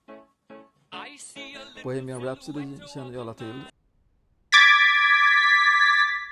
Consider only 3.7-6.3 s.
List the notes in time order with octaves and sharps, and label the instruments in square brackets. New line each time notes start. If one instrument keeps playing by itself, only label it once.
[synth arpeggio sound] D6 G#6 A6 B6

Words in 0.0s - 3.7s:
Bohemian Rhapsody känner ju alla till.